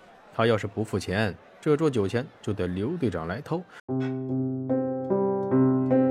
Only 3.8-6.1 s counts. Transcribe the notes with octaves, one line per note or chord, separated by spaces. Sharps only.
C3
C3
C4
G3
C3
C4